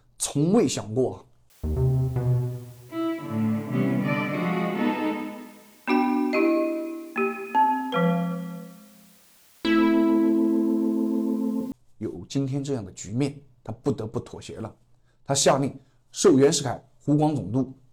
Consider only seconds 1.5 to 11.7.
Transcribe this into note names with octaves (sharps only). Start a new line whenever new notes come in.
D#2
C3
B2
E4
A2 D3
C3 E3 G3 B3 C#4
D3 D5 D#5
F3 G#3 C4 F#4
G#3 B3 D#4 A4
B3 D4 F#4 G5
E4 G4 D#5
A#3 G4
C4
F3 G#3 B4
A3 C4 E4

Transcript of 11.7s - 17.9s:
有今天这样的局面，他不得不妥协了。他下令授袁世凯湖广总督，